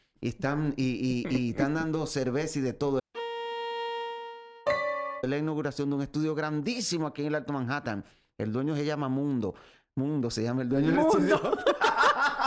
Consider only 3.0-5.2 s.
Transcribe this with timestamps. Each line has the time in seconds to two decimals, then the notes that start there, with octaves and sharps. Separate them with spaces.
3.15 A#4
4.67 C#4 D5 B6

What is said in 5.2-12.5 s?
Es la inauguración de un estudio grandísimo aquí en el Alto Manhattan. El dueño se llama Mundo. Mundo se llama el dueño del estudio.